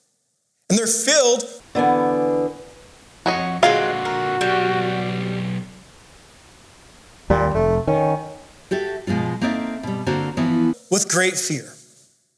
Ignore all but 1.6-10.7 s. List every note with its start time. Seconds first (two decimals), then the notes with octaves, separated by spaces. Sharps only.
1.75 D3 E3 B3 G#5
3.26 F2 F#4 C#5 D#5
3.63 A#2 D3 F#3 G#3 C4 F4 F#4 F5
4.05 A#4
4.41 B1 G3 G4
7.30 D#2 A#2 G3
7.55 F1 A3
7.87 D#3 C#4
8.71 F#4 G4 A4 E5
9.07 B2 F3 G#3 B3 F4
9.41 A#3 C4 D#4 A4 C#5 E5
9.83 B2 G3
10.06 D3 A#3 C4 F#4 C5
10.37 E3 F3 B3